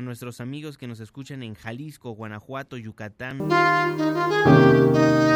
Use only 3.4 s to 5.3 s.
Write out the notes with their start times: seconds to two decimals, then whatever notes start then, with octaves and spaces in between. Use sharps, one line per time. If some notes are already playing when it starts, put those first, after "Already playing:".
Already playing: D#3 G3
3.49 F4
3.98 D#4
4.14 F4
4.30 G#4
4.45 C3 D#3 A#3 C#4 G4
4.93 D#4